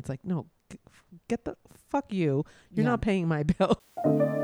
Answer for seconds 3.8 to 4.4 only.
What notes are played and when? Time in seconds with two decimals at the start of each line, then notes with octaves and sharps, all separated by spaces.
3.97 F5
4.04 D3 A3 C4 D#5
4.20 D5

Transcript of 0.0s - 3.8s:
It's like no, g- get the fuck you. You're Yeah. not paying my bill.